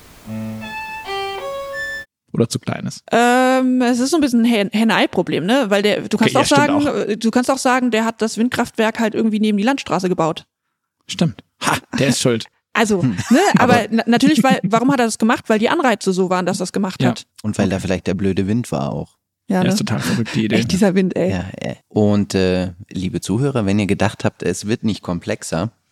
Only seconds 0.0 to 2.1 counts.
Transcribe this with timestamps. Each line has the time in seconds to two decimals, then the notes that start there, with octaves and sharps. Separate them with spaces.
0.25 A2
0.63 A5
1.05 G4
1.41 C#5
1.73 A6